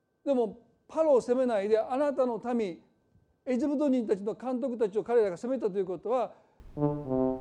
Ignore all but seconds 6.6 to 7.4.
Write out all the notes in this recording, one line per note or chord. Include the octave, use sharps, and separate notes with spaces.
D3
C3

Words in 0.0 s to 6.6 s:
でもパロを責めないであなたの民エジプト人たちの監督たちを彼らが責めたということは